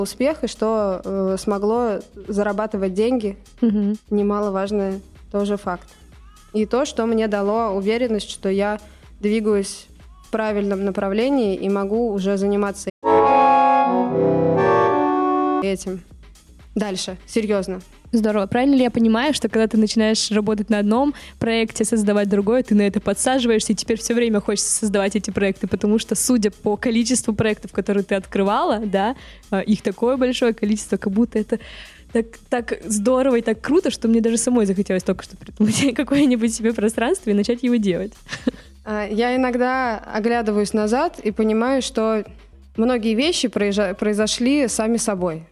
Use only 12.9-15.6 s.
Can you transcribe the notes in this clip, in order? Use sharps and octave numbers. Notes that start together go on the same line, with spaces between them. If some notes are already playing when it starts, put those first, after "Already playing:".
F#2 C#4 E4 A4 C#5 A#5
C4 C#5 F5 G#5
F#3 B3
G2 C3 E3
A#2 A#3 G4 C#5 G5 A5
D4 F#4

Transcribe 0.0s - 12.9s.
успех, и что э, смогло зарабатывать деньги. Угу. Немаловажный тоже факт. И то, что мне дало уверенность, что я двигаюсь в правильном направлении и могу уже заниматься